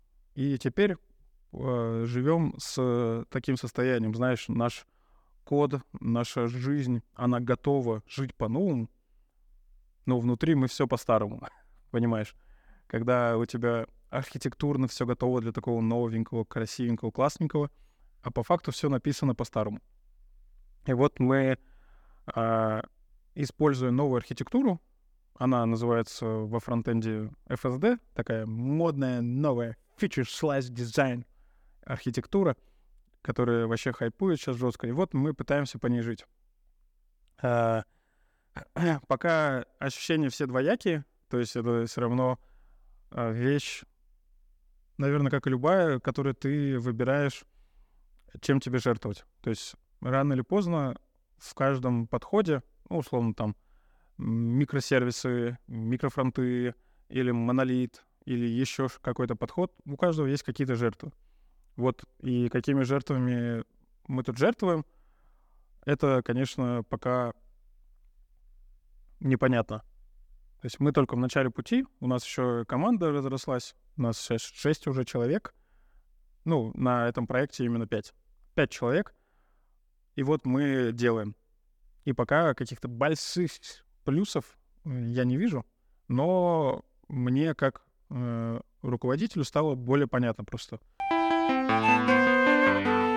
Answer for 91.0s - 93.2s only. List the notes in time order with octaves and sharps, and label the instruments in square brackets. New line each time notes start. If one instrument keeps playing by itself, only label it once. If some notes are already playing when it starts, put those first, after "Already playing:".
Already playing: [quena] G5
[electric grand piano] E4
E4
C4
[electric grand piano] A2 [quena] G5
[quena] A5
[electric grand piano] B3
[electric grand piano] B3 [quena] C5
[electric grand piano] B3
D4
G2
[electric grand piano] B3 [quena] A4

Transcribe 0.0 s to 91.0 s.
и теперь э, живем с таким состоянием, знаешь, наш код, наша жизнь, она готова жить по-новому, но внутри мы все по-старому, понимаешь? Когда у тебя архитектурно все готово для такого новенького, красивенького, классненького, а по факту все написано по-старому. И вот мы, э, используя новую архитектуру, она называется во фронтенде FSD, такая модная новая Feature Slice Design архитектура, которая вообще хайпует сейчас жестко. И вот мы пытаемся по ней жить. А, пока ощущения все двоякие, то есть это все равно а, вещь, наверное, как и любая, которую ты выбираешь, чем тебе жертвовать. То есть рано или поздно в каждом подходе, ну, условно, там, микросервисы, микрофронты или монолит, или еще какой-то подход, у каждого есть какие-то жертвы. Вот, и какими жертвами мы тут жертвуем, это, конечно, пока непонятно. То есть мы только в начале пути, у нас еще команда разрослась, у нас сейчас 6 уже человек, ну, на этом проекте именно 5. 5 человек, и вот мы делаем. И пока каких-то больших плюсов э, я не вижу, но мне как э, руководителю стало более понятно просто.